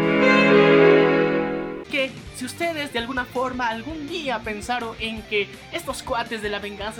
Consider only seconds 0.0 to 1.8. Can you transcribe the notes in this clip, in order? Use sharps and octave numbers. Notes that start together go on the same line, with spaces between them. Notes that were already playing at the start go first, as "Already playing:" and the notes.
Already playing: E3 G#3 C#4
C5
G#4
F#4